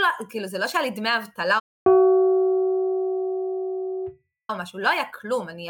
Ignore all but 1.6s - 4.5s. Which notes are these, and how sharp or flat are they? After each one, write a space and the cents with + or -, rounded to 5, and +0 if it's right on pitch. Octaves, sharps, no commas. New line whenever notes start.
F#4 +30 F5 -10